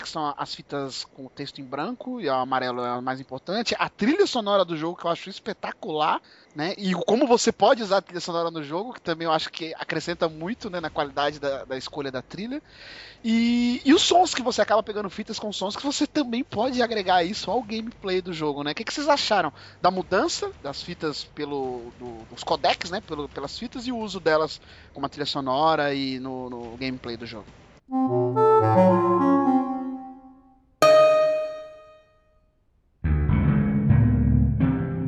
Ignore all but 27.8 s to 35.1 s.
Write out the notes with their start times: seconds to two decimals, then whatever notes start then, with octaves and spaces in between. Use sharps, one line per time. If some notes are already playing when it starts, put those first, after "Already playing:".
27.91 C4
28.09 B2
28.36 A4
28.61 A2
28.75 F#3
28.91 F4
29.20 C#4
29.45 C4
30.82 D#5
33.04 D2
33.28 F#1 C#2 C3
33.47 C#3 E3 G#3 A3
33.89 C#2 A2 A#3 B3
34.60 C3 E3 C4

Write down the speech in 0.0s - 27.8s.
Que são as fitas com o texto em branco e o amarelo é a mais importante. A trilha sonora do jogo que eu acho espetacular, né? E como você pode usar a trilha sonora no jogo, que também eu acho que acrescenta muito, né? Na qualidade da, da escolha da trilha. E, e os sons que você acaba pegando fitas com sons que você também pode agregar isso ao gameplay do jogo, né? O que, que vocês acharam da mudança das fitas pelo do- dos codecs, né? Pelo, pelas fitas e o uso delas como a trilha sonora e no, no gameplay do jogo?